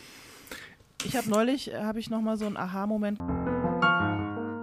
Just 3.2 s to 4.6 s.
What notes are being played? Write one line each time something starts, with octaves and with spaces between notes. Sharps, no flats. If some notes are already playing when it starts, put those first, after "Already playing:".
Already playing: F2
F1
B3
F3
F3 C#6 F6
G#2
G#2
A#3